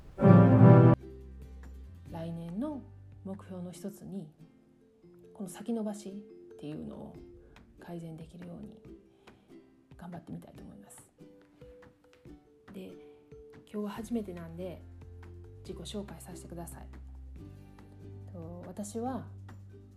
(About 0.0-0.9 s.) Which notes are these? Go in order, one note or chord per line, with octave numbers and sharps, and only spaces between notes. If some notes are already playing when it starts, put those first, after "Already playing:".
A2 C#3 F3 G3 C4
B2 E3 G3